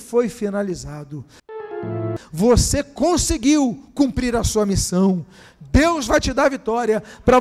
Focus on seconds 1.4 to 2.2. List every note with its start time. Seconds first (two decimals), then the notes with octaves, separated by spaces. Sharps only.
1.49 A4
1.60 G#4
1.71 F4
1.83 A2 F3 E4